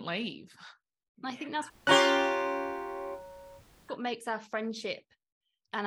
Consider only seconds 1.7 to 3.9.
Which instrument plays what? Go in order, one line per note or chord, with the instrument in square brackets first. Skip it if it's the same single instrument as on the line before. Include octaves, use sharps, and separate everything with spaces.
[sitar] C#4 F4 G4 [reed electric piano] C#5 A#5 F#6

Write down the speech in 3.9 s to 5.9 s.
what makes our friendship and